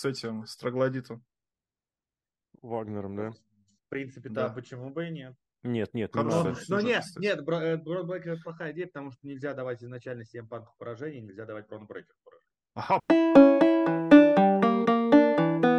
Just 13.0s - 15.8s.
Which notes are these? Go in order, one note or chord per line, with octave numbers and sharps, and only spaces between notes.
E4
C#4
E4
E3
D4
G3
A#3
A#3
D4
E3
B3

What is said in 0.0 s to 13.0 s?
этим, с Троглодитом. Вагнером, да? В принципе, да, да почему бы и нет. Нет, нет, не надо. Но нет, нет, Бронбрейкер это плохая идея, потому что нельзя давать изначально 7 панков поражений, нельзя давать Бронбрейкер поражение. Ага,